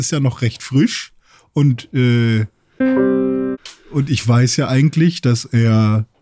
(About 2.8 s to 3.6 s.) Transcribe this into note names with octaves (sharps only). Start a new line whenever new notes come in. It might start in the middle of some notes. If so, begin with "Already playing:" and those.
Already playing: C4
G3